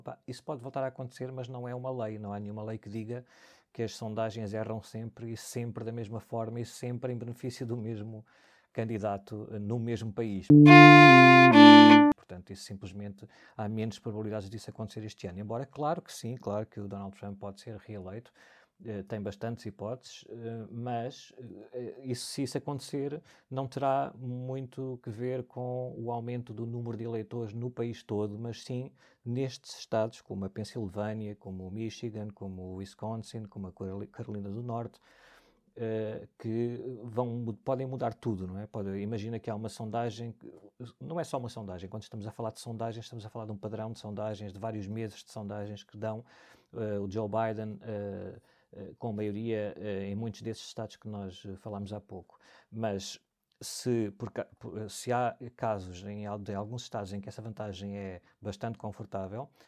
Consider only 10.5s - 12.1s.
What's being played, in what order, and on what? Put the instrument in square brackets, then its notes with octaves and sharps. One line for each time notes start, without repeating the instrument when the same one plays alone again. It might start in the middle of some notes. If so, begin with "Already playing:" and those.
Already playing: [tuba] D3
[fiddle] F4
[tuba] C3
[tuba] A2 [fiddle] D4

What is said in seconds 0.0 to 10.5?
Bah, isso pode voltar a acontecer, mas não é uma lei, não há nenhuma lei que diga que as sondagens erram sempre e sempre da mesma forma e sempre em benefício do mesmo candidato eh, no mesmo país.